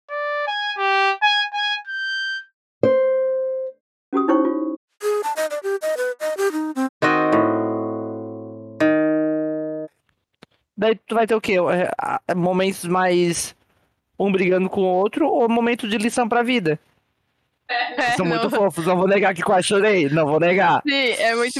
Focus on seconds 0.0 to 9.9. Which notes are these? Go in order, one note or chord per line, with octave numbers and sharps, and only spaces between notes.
D5
G#5
G4
G#5
G#5
G6
C5
C#4 F#4 G4 D#6
D#4 E4 C5 C#5 G5 C#6
F4
G#4
A5
D#5
D5
G4
D#5
B4
D#5
G4
D#4
C4
D#3 C4 F#4 D#5
A2
D#3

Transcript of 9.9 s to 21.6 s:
Daí tu vai ter o quê? É, Momentos mais um brigando com o outro ou momento de lição pra vida? É, São não- muito fofos, não vou negar que quase chorei, não vou negar. Sim, é muito